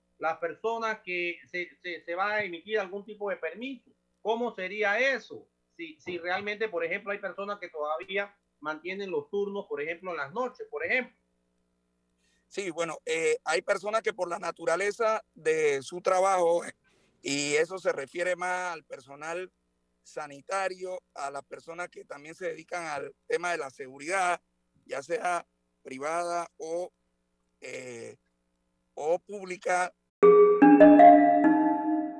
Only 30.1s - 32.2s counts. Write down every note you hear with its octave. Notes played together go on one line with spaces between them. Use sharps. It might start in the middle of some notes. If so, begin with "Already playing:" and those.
G#4
D4
D#5
F5
D#4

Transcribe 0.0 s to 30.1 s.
las personas que se, se, se va a emitir algún tipo de permiso, ¿cómo sería eso? Si, si realmente, por ejemplo, hay personas que todavía mantienen los turnos, por ejemplo, en las noches, por ejemplo. Sí, bueno, eh, hay personas que por la naturaleza de su trabajo, y eso se refiere más al personal sanitario, a las personas que también se dedican al tema de la seguridad, ya sea privada o, eh, o pública,